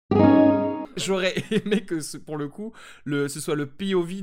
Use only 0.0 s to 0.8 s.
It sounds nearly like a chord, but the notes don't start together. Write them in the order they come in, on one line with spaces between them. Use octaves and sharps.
G4 G#4 D#4 C#4